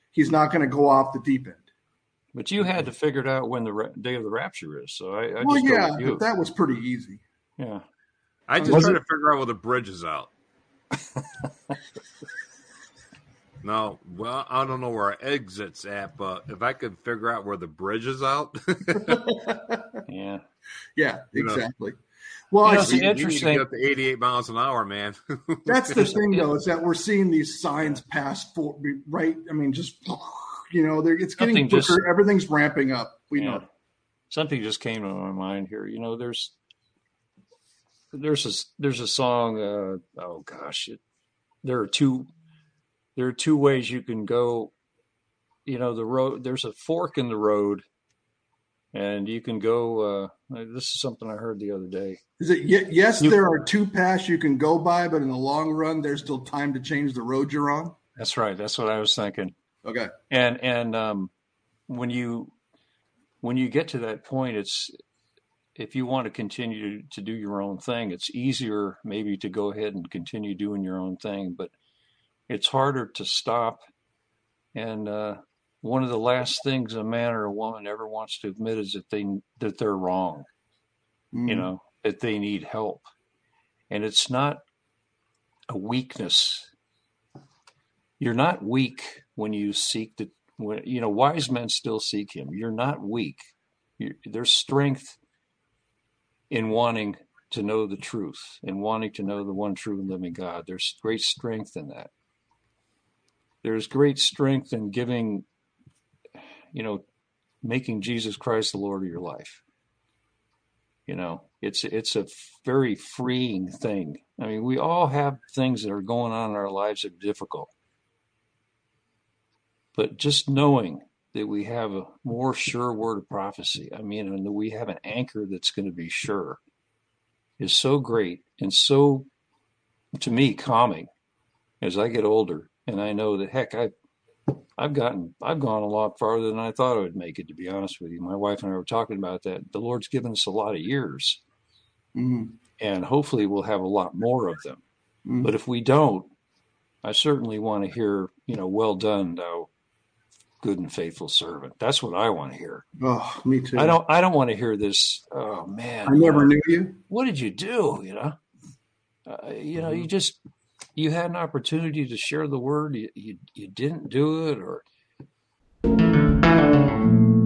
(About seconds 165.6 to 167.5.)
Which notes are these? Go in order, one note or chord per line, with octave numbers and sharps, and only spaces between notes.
F3 A3 C#4 F4 A#4
E3
D3
D3
E3
D3
C#3
A2
A#2 F3 A#3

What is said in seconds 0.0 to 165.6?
He's not going to go off the deep end. But you had to figure it out when the ra- day of the rapture is. So I, I well, just yeah, you. but that was pretty easy. yeah. I just Was try it- to figure out where the bridge is out. no, well, I don't know where our exit's at, but if I could figure out where the bridge is out, Yeah. Yeah, You know. exactly. Well, You know, I it's see. We, we need to interesting. get up to 88 miles an hour, man. That's the thing, though, is that we're seeing these signs pass for right. I mean, just you know, they're, it's getting Something quicker. just- Everything's ramping up. We Yeah. know. something just came to my mind here. You know, there's there's a there's a song. Uh, oh gosh, it, there are two there are two ways you can go. You know, the road. There's a fork in the road, and you can go. Uh, this is something I heard the other day. Is it? ye- Yes, You- there are two paths you can go by, but in the long run, there's still time to change the road you're on. That's right. That's what I was thinking. Okay. and and um, when you when you get to that point it's if you want to continue to do your own thing it's easier maybe to go ahead and continue doing your own thing but it's harder to stop. And uh, one of the last things a man or a woman ever wants to admit is that they that they're wrong. Mm. you know that they need help. And it's not a weakness. You're not weak when you seek the when, you know wise men still seek him. You're not weak. You there's strength in wanting to know the truth and wanting to know the one true and living god. There's great strength in that there's great strength in giving you know making jesus christ the lord of your life. You know it's it's a very freeing thing. I mean we all have things that are going on in our lives that are difficult. But just knowing that we have a more sure word of prophecy i mean and that we have an anchor that's going to be sure is so great and so to me calming as i get older and i know that heck i I've gotten I've gone a lot farther than I thought I would make it to be honest with you. My wife and I were talking about that. The Lord's given us a lot of years Mhm. and hopefully we'll have a lot more of them. Mhm. But if we don't, I certainly want to hear, you know, well done, thou good and faithful servant. That's what I want to hear. Oh, me too. I don't I don't want to hear this, oh man. I never you know, knew you. what did you do, you know? Uh, you know, you just you had an opportunity to share the word, you you, you didn't do it or